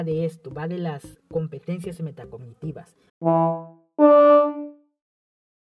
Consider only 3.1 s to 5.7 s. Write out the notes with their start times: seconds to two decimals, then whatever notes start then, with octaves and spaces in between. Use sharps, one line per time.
3.24 E3
4.00 D4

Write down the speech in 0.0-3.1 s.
de esto, va de las competencias metacognitivas.